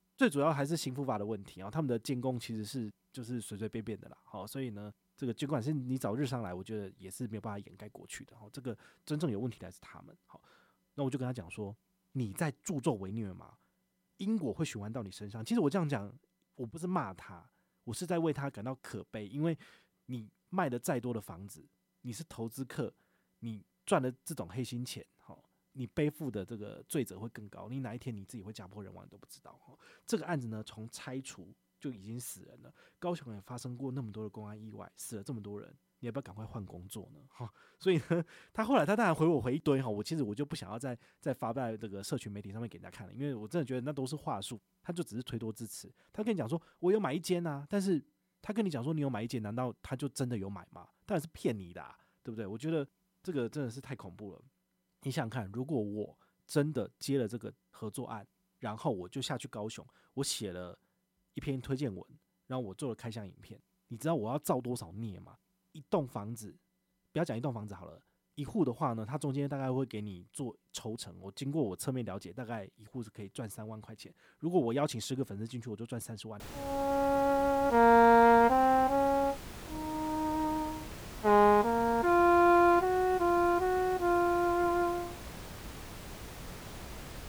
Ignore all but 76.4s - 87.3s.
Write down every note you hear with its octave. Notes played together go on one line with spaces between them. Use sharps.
C#4
A#3
C4
C#4
D#4
G#3
A#3
F4
F#4
F4
F#4
F4